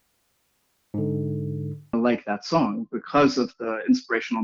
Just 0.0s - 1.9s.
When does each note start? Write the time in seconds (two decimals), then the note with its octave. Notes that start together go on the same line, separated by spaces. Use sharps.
0.94 G#2 D3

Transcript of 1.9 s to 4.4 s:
to like that song because of the inspirational